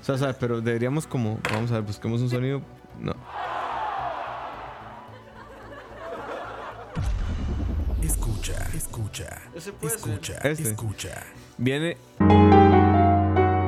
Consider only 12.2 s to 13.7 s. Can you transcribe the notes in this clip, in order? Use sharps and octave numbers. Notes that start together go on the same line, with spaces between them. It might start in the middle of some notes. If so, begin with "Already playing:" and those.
Already playing: F#2 D#3 G#3
G#4 G#5
G4 G5
F#4 F#5
F5
F#4 F#5